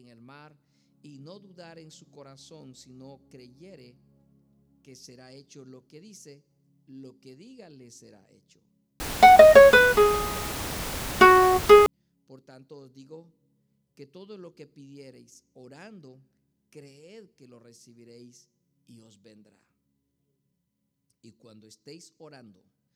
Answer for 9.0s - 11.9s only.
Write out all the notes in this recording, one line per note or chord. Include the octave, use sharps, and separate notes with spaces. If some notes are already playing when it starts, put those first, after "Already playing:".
F#5
D#5
C#5
B4
G#4
F#4
G#4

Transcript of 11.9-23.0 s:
Por tanto os digo que todo lo que pidiereis orando, creed que lo recibiréis y os vendrá. Y cuando estéis orando,